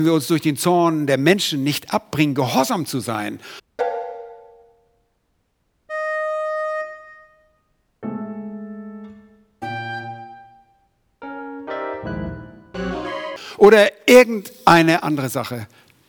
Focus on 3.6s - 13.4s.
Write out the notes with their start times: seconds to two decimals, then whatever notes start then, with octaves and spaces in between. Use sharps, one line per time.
3.79 A#4 B4 C#5 F5 G5 A5
5.90 D#5
8.03 G#3 A3 A4
9.62 A#2 G5
11.22 C#4 A#4
11.67 D#4 G4 A#4 C5 D5 E5
12.03 A#1 D#2 G#2 E4 F#6
12.74 A#1 F#3 C4 G4 C#5 F#6
12.91 D#4 F4 F#4
13.05 C#5 D#5 B5 C6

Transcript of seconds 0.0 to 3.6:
wir uns durch den Zorn der Menschen nicht abbringen, gehorsam zu sein